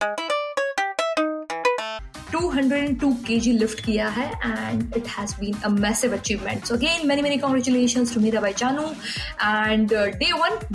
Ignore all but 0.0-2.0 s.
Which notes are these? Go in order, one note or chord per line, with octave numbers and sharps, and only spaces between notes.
G#3
E4
D5
C#5
G4
E5
D#4
E3
B4
A3